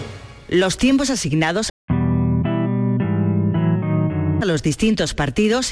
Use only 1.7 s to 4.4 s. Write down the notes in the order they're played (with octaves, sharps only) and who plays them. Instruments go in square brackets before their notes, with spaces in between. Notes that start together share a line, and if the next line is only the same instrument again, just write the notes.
[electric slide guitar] E2 B2 G3
B2 E3 G3 E4
G#2 E3 G3
A2 E3 F#3 E4
D#3 D#4
F#2 D3 F#3